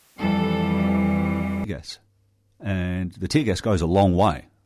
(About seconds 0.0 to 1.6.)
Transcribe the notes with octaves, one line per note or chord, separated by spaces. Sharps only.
F2 E3 G3 A4